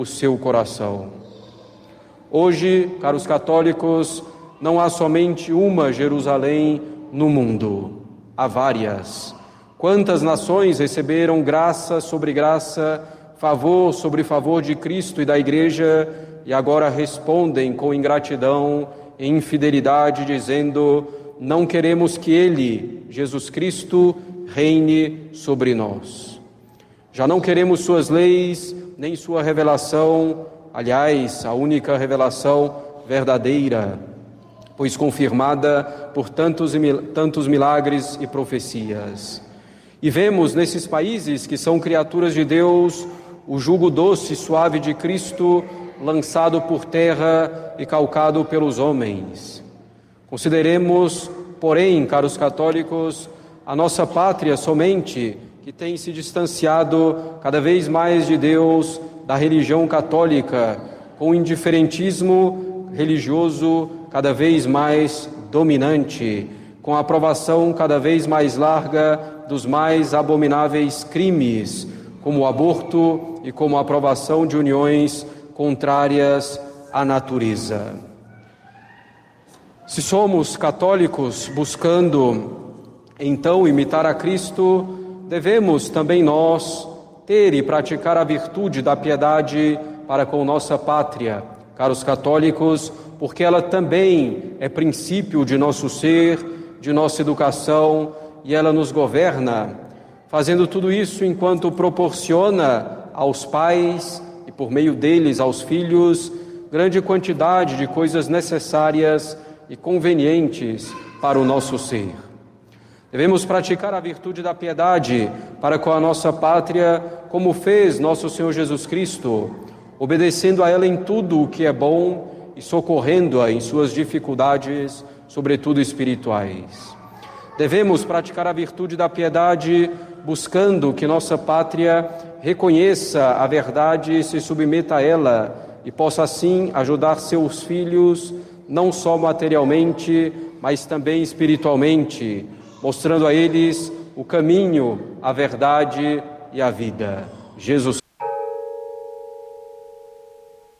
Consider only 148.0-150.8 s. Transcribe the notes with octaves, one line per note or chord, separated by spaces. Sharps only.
A4 A#4 C#5 G#5 A#5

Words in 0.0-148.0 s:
seu coração. Hoje, caros católicos, não há somente uma Jerusalém no mundo, há várias. Quantas nações receberam graça sobre graça, favor sobre favor de Cristo e da Igreja e agora respondem com ingratidão e infidelidade, dizendo: Não queremos que Ele, Jesus Cristo, reine sobre nós. Já não queremos Suas leis, nem Sua revelação, aliás, a única revelação verdadeira, pois confirmada por tantos, tantos milagres e profecias. E vemos nesses países que são criaturas de Deus o jugo doce e suave de Cristo lançado por terra e calcado pelos homens. Consideremos, porém, caros católicos, a nossa pátria somente que tem se distanciado cada vez mais de Deus da religião católica, com o indiferentismo religioso cada vez mais dominante, com a aprovação cada vez mais larga dos mais abomináveis crimes, como o aborto e como a aprovação de uniões contrárias à natureza. Se somos católicos buscando então imitar a Cristo, devemos também nós ter e praticar a virtude da piedade para com nossa pátria, caros católicos, porque ela também é princípio de nosso ser, de nossa educação e ela nos governa, fazendo tudo isso enquanto proporciona aos pais por meio deles aos filhos grande quantidade de coisas necessárias e convenientes para o nosso ser. Devemos praticar a virtude da piedade para com a nossa pátria, como fez nosso Senhor Jesus Cristo, obedecendo a ela em tudo o que é bom e socorrendo-a em suas dificuldades, sobretudo espirituais. Devemos praticar a virtude da piedade, buscando que nossa pátria reconheça a verdade e se submeta a ela e possa assim ajudar seus filhos, não só materialmente, mas também espiritualmente mostrando a eles o caminho, a verdade e a vida, Jesus